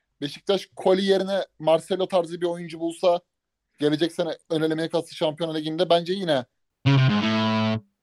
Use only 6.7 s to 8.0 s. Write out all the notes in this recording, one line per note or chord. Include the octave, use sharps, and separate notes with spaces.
C#3
C3
G#2
A2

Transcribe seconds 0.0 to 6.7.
Beşiktaş Koli yerine Marcelo tarzı bir oyuncu bulsa gelecek sene ön elemeye kalsı Şampiyonlar Ligi'nde bence yine